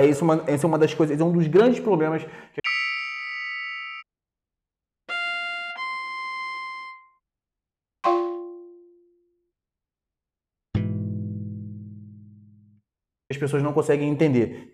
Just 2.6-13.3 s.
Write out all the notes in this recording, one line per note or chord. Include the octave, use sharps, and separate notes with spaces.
D#6 E6 B6 C#7 D7 F7
F5
C6
F4 D5 F5 G5 C6 C#6
G#2 B2 E3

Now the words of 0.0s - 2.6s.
é, é isso uma, essa é uma das coisas, é um dos grandes problemas que